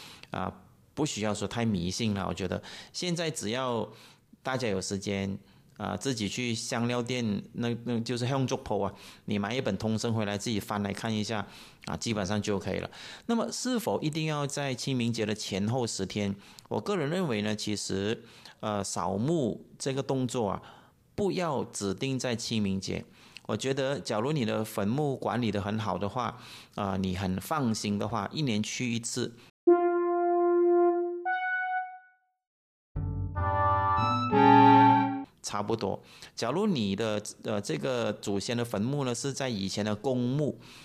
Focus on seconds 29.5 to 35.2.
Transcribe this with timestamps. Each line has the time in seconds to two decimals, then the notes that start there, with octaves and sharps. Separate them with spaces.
29.67 F4
31.25 F#5
32.96 G1 F#2 D3
33.37 F2 G#2 G3 D4 D5
33.98 A2 B3 E6
34.32 A#2 G3 C#4 G#4 G5 A5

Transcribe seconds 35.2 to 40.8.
差不多。假如你的呃这个祖先的坟墓呢是在以前的公墓。